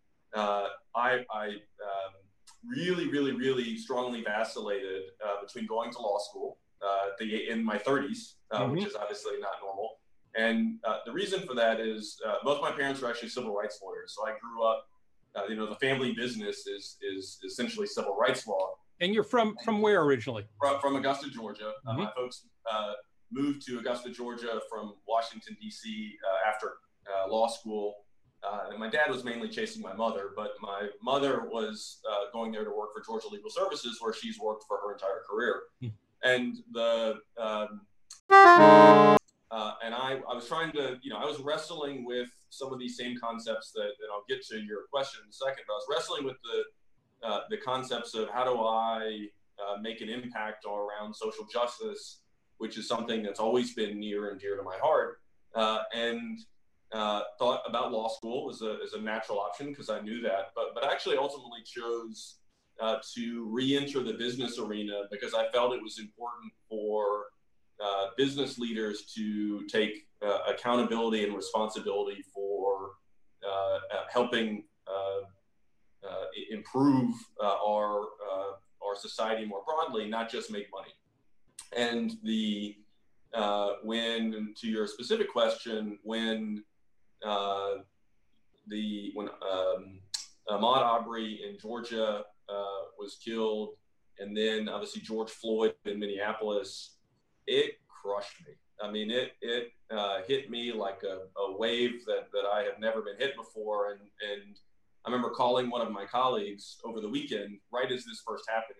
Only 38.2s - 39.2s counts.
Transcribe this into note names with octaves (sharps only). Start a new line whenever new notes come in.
G4
F4
D3 G#3 D#4